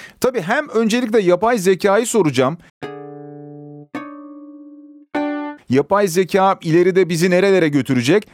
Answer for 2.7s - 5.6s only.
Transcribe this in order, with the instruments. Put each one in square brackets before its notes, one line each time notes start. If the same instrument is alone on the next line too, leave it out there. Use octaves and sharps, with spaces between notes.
[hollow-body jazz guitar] D3 G#4
D4 D#4 C#5
[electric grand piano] D4 [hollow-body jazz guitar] F#4 D5 G5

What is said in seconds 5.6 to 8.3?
Yapay zeka ileride bizi nerelere götürecek?